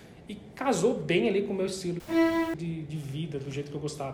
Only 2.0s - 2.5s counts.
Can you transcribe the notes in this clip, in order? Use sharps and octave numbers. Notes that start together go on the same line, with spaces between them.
E4